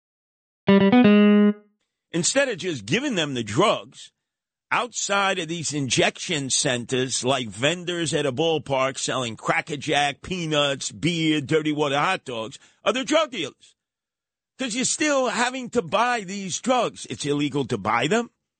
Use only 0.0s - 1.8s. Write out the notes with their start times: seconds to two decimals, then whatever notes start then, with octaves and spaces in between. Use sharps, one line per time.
0.68 G3
0.80 G3
0.92 B3
1.04 G#3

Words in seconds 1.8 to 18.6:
instead of just giving them the drugs, outside of these injection centers, like vendors at a ballpark selling Cracker Jack, peanuts, beer, dirty water hot dogs, are the drug dealers. Because you're still having to buy these drugs. It's illegal to buy them.